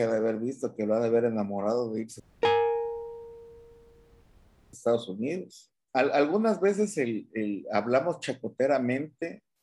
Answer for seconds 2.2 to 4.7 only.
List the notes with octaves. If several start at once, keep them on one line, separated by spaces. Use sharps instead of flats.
A#4 G#5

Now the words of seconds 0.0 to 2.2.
ha de haber visto que lo ha de haber enamorado de irse